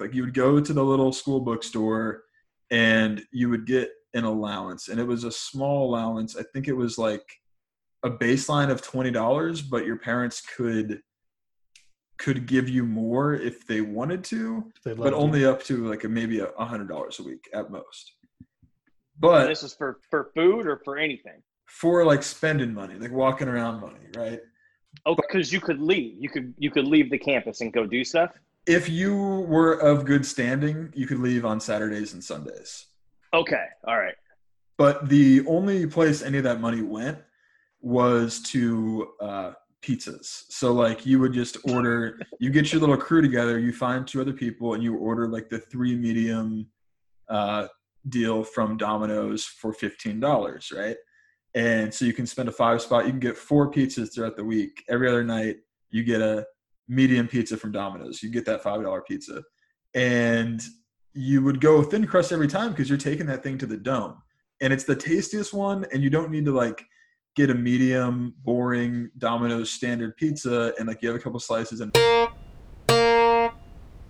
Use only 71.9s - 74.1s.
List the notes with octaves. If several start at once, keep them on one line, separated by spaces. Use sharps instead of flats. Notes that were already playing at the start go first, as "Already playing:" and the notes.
A#3
A#3